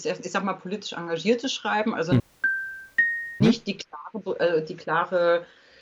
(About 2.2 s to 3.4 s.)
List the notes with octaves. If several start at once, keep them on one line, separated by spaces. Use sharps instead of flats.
G6
A#6